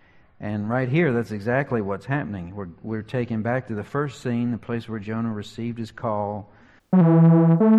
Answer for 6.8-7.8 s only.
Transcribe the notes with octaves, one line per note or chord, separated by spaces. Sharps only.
F#3
E3
A3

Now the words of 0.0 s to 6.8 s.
And right here, that's exactly what's happening. We're, we're taken back to the first scene, the place where Jonah received his call,